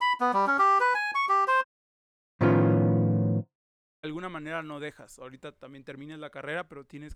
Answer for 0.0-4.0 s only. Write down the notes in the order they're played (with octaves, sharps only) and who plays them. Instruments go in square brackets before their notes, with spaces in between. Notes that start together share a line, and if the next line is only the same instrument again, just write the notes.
[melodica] B5
B3
G3
C#4
G4
B4
G#5
C#6
G4
C5
[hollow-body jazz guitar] A2 D#3 F3 B3 C#4 F4